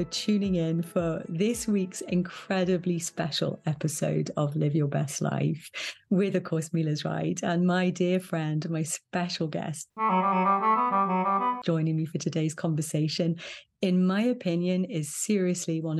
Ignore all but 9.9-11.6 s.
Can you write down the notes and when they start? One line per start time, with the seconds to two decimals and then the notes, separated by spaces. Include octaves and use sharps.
9.98 A3
10.10 F#3
10.22 G3
10.33 F#3
10.44 G3
10.61 A3
10.77 B3
10.92 G3
11.08 F#3
11.24 G3
11.40 B3